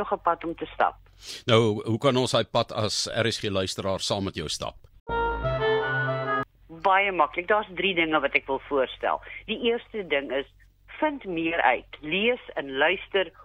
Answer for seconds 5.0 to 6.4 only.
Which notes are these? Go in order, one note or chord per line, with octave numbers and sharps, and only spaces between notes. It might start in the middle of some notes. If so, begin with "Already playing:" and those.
A1 A#4
C3 E5
A4
D4
E5
G#4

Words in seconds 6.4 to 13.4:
Baie maklik. Daar's 3 dinge wat ek wil voorstel. Die eerste ding is vind meer uit. Lees en luister,